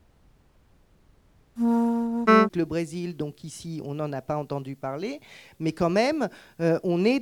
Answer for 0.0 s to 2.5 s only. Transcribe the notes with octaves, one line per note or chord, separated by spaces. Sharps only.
A#3
G3 A3